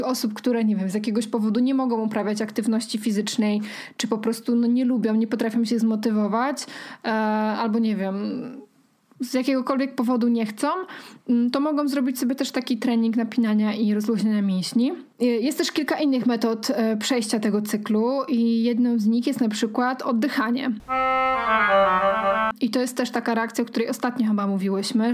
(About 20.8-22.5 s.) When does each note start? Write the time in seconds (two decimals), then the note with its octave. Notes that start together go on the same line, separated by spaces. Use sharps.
20.89 C4
21.36 A#3
21.47 A3
21.58 G#3
21.68 G3
21.85 F#3
22.00 G3
22.11 A3
22.21 G3
22.32 A3